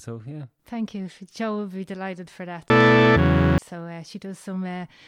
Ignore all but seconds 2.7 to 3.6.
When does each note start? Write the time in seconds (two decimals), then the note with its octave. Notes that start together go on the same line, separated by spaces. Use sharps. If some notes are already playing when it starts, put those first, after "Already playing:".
Already playing: B2 A3 E4 A4 D5
3.15 E2 C#3 F#3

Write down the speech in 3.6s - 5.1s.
So uh, she does some. Uh,